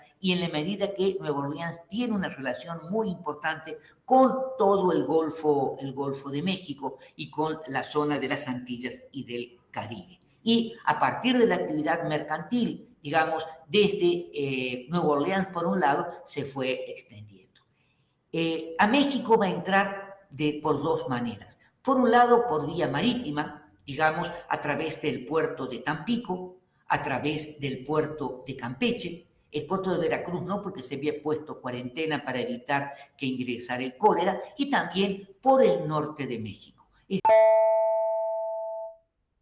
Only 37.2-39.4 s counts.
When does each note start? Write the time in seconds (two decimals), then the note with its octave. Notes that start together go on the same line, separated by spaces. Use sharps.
37.25 E5 A5